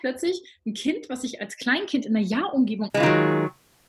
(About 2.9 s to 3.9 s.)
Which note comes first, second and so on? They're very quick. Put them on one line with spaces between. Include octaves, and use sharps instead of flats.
G#3 E3 F4 D#3 F#3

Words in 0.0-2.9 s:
plötzlich ein Kind, was ich als Kleinkind in einer Ja-Umgebung